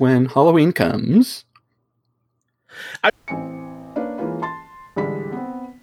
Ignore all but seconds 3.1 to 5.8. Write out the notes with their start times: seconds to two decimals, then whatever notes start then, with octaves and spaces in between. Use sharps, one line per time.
3.28 A1 C4 G#5 C#7
3.96 A#3 D4 B4 C#5 F5
4.18 E3 G#3 A#3 C#4 F4 B4
4.42 A5 C6 A6
4.96 A1 D3 G3 G#3 B5 B6
5.32 B3 C4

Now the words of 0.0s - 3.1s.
when Halloween comes. I